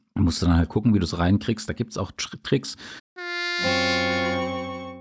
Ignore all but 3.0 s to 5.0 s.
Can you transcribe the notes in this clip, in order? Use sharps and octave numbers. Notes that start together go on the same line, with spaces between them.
F4
F#2 C4 C#6